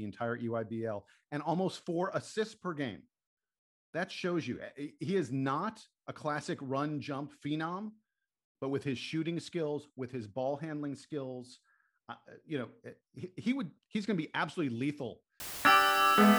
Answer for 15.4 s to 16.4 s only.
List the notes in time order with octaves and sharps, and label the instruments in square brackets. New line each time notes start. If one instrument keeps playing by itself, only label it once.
[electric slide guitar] D4 G4 [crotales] D6 E6 G#6
[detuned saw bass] G#3 [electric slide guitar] A3 B3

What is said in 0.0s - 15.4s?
entire EYBL and almost four assists per game. That shows you eh, he is not a classic run jump phenom, but with his shooting skills, with his ball handling skills, uh, you know, eh, he, he would he's going to be absolutely lethal